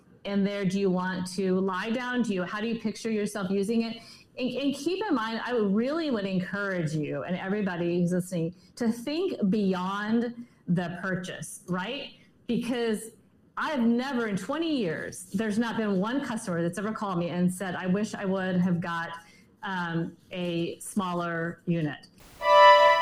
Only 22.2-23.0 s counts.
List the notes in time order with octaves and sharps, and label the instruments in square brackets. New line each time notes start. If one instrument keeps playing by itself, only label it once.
[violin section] D5 E5 B5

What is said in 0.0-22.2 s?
in there? Do you want to lie down? Do you, how do you picture yourself using it? And, and keep in mind, I really would encourage you and everybody who's listening to think beyond the purchase, right? Because I've never in 20 years, there's not been one customer that's ever called me and said, I wish I would have got um, a smaller unit.